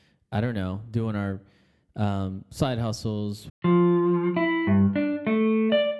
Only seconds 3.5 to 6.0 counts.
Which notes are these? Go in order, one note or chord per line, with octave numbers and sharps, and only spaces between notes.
F3
E4
G2
D4
A3
D5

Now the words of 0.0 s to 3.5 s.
I don't know, doing our um, side hustles.